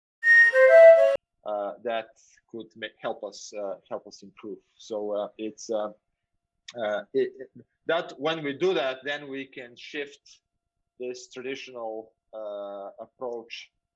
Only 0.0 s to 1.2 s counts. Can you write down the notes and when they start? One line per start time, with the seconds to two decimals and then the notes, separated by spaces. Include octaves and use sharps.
0.24 A#6
0.52 C5
0.68 E5
0.97 C#5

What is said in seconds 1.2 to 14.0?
uh, that could make, help us help us improve. So it's it, that when we do that, then we can shift this traditional approach